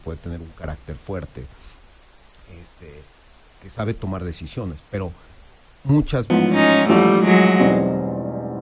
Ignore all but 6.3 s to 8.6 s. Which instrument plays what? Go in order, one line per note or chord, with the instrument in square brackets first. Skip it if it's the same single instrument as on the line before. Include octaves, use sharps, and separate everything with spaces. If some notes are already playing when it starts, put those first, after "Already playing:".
Already playing: [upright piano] A1 G#2 F3 [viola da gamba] B3
[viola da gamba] C#4 D#4
[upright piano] A1 G#2 F3 [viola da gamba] G3 A3
[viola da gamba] F#3 G#3
[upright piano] E2 B2 G3 C4 D#4